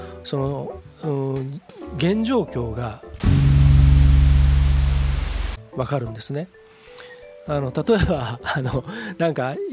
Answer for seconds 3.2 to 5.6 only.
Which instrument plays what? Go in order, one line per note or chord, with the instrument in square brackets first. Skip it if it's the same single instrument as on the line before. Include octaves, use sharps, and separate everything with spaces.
[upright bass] F#1 C#2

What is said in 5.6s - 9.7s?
分かるんですね。あの例えば あのなんか